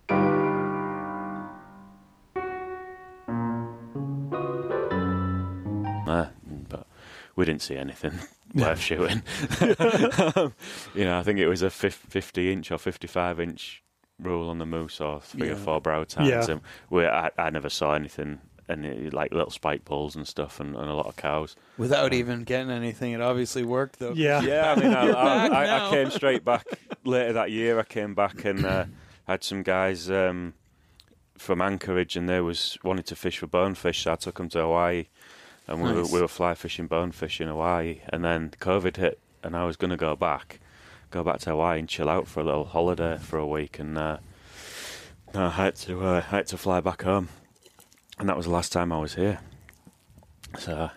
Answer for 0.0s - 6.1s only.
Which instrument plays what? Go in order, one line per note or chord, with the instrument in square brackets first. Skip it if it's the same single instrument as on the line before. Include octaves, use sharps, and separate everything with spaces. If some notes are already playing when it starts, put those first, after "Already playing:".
[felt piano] G1 D#4 F4 G4 B4 D7
[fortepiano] F#4
A#2
[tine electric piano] C#3
F4 F#4 B4 D#5 D#6
F#4 G4 A4 B4 C5 D5
F#2 B5 E6 A6
G#2
G5 A#5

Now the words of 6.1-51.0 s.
there, but we didn't see anything worth shooting. You know, I think it was a 50 inch or 55 inch rule on the moose or three or four brow tines. Yeah. And we, I, I never saw anything, any like little spike bulls and stuff and, and a lot of cows. Without even getting anything, it obviously worked though. Yeah. Yeah, I mean, I, I, I. I came straight back later that year. I came back and uh, had some guys um, from Anchorage, and they was wanted to fish for bonefish, so I took them to Hawaii, and we, Nice. were, we were fly fishing bonefish in Hawaii. And then COVID hit, and I was going to go back, go back to Hawaii and chill out for a little holiday for a week, and uh, I had to uh, I had to fly back home, and that was the last time I was here. So